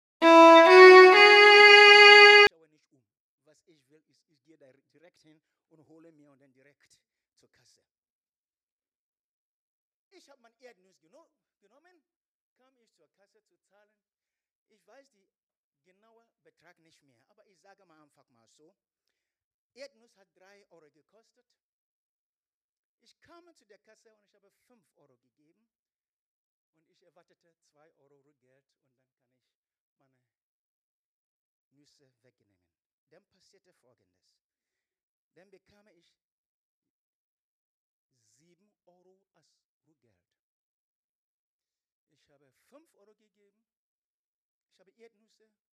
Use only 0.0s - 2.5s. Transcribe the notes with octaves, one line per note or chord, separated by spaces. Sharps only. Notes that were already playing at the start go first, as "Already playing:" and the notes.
E4
F#4
G#4